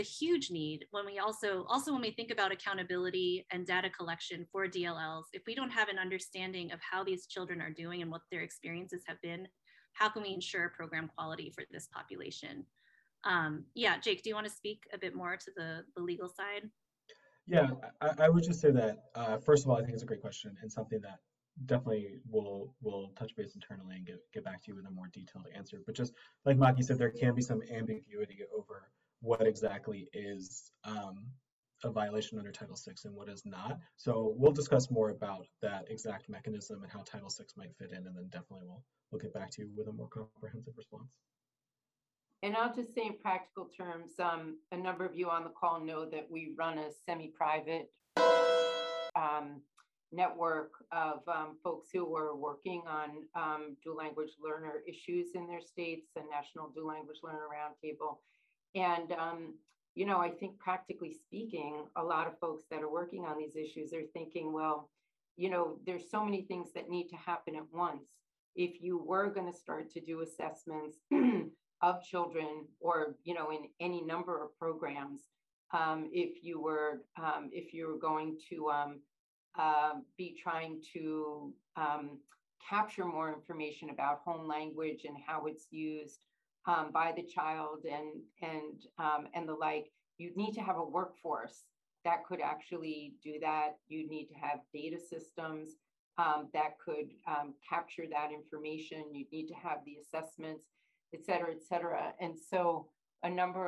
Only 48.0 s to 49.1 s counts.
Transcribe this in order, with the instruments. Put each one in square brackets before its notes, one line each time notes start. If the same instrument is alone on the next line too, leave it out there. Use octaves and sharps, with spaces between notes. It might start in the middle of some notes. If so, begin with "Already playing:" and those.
[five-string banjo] B4 C5 [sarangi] E5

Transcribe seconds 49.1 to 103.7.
um, network of um, folks who are working on um, dual language learner issues in their states, the National Dual Language Learner Roundtable. And um, you know, I think practically speaking, a lot of folks that are working on these issues are thinking, well, you know, there's so many things that need to happen at once. If you were going to start to do assessments of children or, you know, in any number of programs, um, if you were um, if you were going to um, uh, be trying to um, capture more information about home language and how it's used, um, by the child and and um, and the like. You need to have a workforce that could actually do that. You need to have data systems um, that could um, capture that information. You need to have the assessments, et cetera, et cetera. And so a number